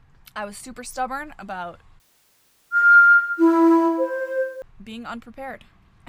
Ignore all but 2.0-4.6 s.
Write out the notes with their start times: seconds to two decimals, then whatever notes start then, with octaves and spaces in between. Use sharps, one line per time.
2.72 F6
3.38 E4
3.98 C5